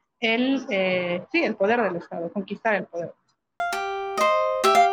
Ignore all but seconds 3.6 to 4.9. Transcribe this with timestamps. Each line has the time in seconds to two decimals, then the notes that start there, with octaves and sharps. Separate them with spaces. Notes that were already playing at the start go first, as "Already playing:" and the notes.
Already playing: F5
3.73 G4
4.17 C5 D#5
4.64 G4 E5
4.75 F5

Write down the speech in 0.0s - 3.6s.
el, eh, sí, el poder del Estado, conquistar el poder.